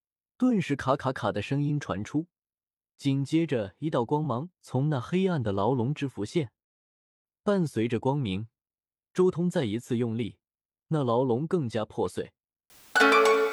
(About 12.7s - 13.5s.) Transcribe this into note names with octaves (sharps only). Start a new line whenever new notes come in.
F#6
A3 C#4
D6
C#6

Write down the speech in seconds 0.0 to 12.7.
顿时卡卡卡的声音传出，紧接着一道光芒从那黑暗的牢笼之浮现，伴随着光明，周通再一次用力，那牢笼更加破碎，